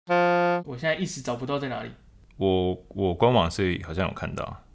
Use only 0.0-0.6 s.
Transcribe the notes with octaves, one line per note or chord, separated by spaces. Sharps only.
F3